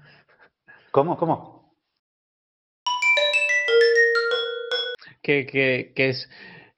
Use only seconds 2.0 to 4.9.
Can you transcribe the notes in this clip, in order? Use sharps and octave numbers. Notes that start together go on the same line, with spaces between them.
B5
D7
D5
E7
B6
A#4
A6
A#6
F6
B4
B4